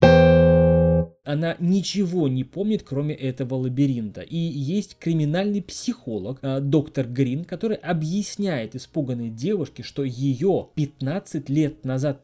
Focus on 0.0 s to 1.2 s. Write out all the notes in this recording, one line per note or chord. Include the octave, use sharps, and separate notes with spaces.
E2 C5 G5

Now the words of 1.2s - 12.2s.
Она ничего не помнит, кроме этого лабиринта. И есть криминальный психолог, э, доктор Грин, который объясняет испуганной девушке, что ее 15 лет назад